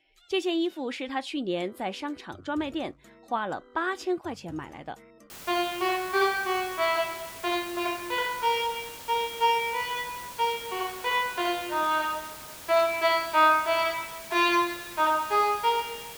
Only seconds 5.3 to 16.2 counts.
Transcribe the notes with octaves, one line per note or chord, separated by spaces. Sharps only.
F4
F#4
G4
F#4
E4
F4
F4
B4
A#4
A#4
A#4
B4
A#4
F#4
B4
F4
D#4
E4
E4
D#4
E4
F4
D#4
G#4
A#4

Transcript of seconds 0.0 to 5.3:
这件衣服是他去年在商场专卖店花了八千块钱买来的。